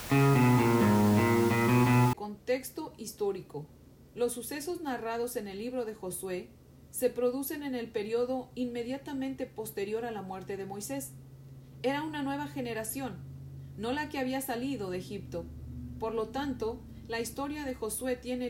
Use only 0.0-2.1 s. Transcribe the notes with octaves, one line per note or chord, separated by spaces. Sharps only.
C#3
B2
A#2
G#2
A#2
A#2
B2
B2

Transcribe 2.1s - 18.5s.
contexto histórico. Los sucesos narrados en el libro de Josué se producen en el periodo inmediatamente posterior a la muerte de Moisés. Era una nueva generación, no la que había salido de Egipto. Por lo tanto, la historia de Josué tiene